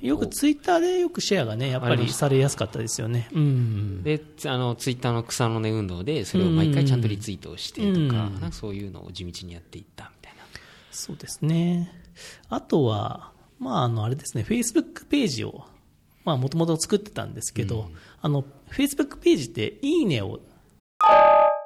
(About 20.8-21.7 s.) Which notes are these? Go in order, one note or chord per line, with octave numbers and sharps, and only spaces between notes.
D5 D#5 G#5 A5 D#6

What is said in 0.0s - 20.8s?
よくツイッターでよくシェアがね、やっぱりされやすかったですよね。うん。であのツイッターの草の根運動でそれを毎回ちゃんとリツイートをしてとか,、うんなんかそういうのを地道にやっていったみたいなそうですね。あとは、まあ、あの、あれですね、Facebook ページを、まあ、もともと作ってたんですけど、あの、Facebook ページって、いいねを、